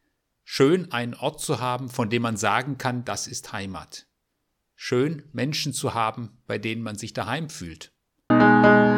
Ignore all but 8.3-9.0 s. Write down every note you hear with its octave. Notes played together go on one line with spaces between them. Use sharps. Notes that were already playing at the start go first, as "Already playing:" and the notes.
Already playing: B2 G#3 D#4
G#3
G#3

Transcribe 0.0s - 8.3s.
Schön, einen Ort zu haben, von dem man sagen kann, das ist Heimat. Schön, Menschen zu haben, bei denen man sich daheim fühlt.